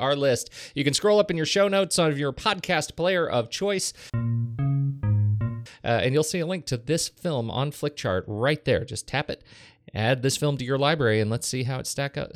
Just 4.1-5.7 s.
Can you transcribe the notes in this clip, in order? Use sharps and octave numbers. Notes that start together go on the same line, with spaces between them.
A#2
C#3
G#2
A#2